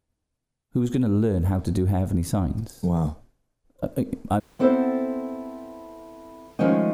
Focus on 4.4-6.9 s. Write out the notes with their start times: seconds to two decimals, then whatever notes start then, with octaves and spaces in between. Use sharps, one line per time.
4.59 B3 C4 E4 A4 C5
6.59 D#3 F3 G#3 A3 C#4 D#4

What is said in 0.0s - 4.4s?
Who's going to learn how to do heavenly signs? Wow. I-